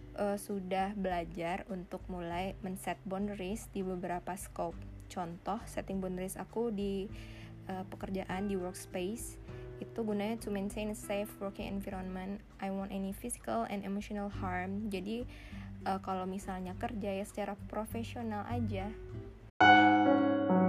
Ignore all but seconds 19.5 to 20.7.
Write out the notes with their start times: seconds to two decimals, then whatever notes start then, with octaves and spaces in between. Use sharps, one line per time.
19.60 G#2 F#5
20.06 C#4
20.49 F#3